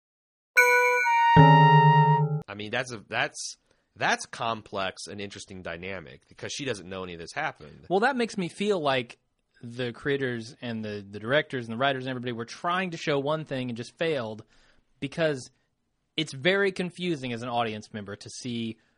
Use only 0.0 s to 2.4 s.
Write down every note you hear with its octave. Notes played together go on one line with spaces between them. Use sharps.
B4 F#6 C#7 D7
A#5
D3 D#3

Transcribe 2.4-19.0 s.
I mean, that's a that's that's complex and interesting dynamic because she doesn't know any of this happened. Well, that makes me feel like the creators and the, the directors and the writers and everybody were trying to show one thing and just failed because it's very confusing as an audience member to see